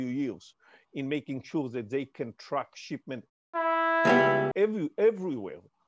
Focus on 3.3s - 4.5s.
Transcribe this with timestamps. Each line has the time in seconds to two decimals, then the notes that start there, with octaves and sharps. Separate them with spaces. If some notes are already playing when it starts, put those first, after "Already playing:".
3.55 E4
4.05 C#2 G3 B3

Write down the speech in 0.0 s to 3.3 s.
years in making sure that they can track shipment